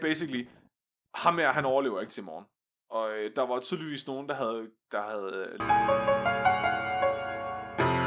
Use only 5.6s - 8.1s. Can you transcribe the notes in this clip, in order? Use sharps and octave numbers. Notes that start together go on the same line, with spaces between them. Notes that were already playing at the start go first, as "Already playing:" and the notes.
Already playing: C2 A#2 D#6
G#5
C#5
C#5
F5
F#5
F5
C#5
F2 C3 F3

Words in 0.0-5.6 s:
basically, ham her, han overlever ikke til i morgen. Og øh, der var tydeligvis nogen, der havde, der havde øh,